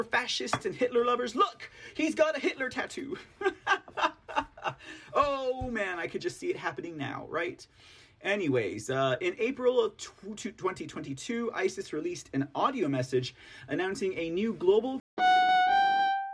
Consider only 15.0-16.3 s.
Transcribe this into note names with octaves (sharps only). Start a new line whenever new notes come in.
F#5
G5